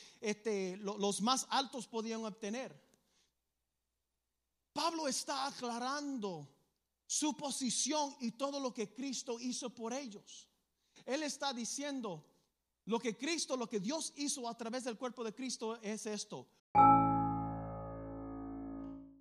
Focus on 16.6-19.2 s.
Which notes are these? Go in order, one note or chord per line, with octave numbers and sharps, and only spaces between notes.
A1 G#5 A5 E6